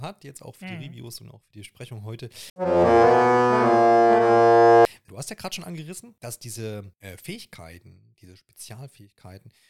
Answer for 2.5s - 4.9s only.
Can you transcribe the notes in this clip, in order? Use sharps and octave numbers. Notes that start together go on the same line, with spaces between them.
F#3
F2 F3
A#2 A#3
B2 B3
A3
A#2 A#3
A3
A#2 A#3